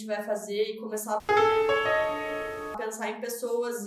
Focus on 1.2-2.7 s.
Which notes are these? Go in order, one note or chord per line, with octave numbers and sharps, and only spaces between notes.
G#4
A4
C#5
D#5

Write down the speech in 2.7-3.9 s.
pensar em pessoas